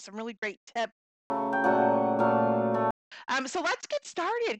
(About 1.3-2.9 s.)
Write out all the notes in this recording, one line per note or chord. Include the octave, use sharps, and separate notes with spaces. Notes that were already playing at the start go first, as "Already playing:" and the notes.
Already playing: C#3 F#3 A3
G5
A#2 F#3 A3 F#5
A#2 F#3 A3 F5
A3